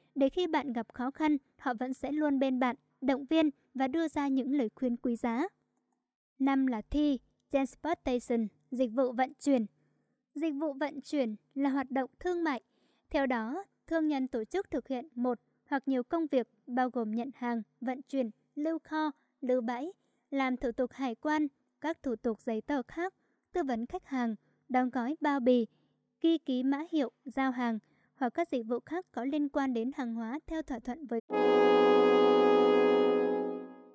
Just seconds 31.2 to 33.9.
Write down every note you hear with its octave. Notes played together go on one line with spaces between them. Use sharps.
F#3 B3 C4 D#4 G#4